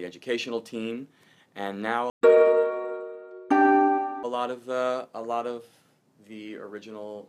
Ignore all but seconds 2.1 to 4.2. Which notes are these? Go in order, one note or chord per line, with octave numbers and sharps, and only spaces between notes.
F#4 A#4 D#5
D4 G4 G5